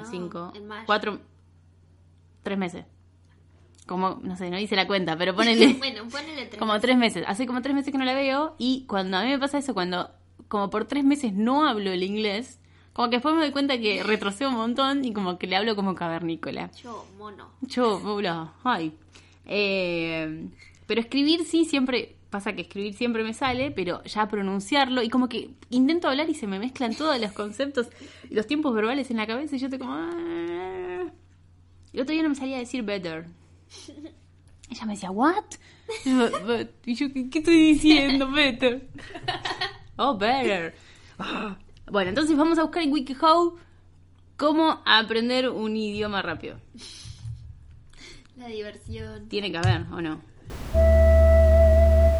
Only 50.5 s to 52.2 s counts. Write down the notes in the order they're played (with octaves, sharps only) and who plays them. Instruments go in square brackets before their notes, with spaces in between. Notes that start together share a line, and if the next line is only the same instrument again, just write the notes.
[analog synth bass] D2 [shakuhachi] E5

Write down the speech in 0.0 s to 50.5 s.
no, Cinco, en mayo. cuatro, tres meses. Como, no sé, no hice la cuenta, pero ponele bueno, ponele tres. como tres meses. Hace como tres meses que no la veo y cuando a mí me pasa eso, cuando como por tres meses no hablo el inglés, como que después me doy cuenta que retrocedo un montón y como que le hablo como cavernícola. Yo, mono. Yo, hola, ay. Eh, pero escribir sí siempre, pasa que escribir siempre me sale, pero ya pronunciarlo y como que intento hablar y se me mezclan todos los conceptos y los tiempos verbales en la cabeza y yo estoy como... "Ah". El otro día no me salía a decir better. Ella me decía, ¿what? Y yo, ¿qué, qué estoy diciendo? Better. Oh, better. Ah. Bueno, entonces vamos a buscar en WikiHow ¿Cómo aprender un idioma rápido? La diversión. Tiene que haber, ¿o no?